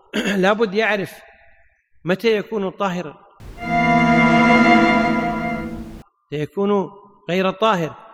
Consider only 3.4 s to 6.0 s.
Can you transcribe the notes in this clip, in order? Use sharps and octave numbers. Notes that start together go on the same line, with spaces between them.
D2 E3 A#3 B3 E4 F5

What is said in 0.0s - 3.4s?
لابد يعرف متى يكون طاهرا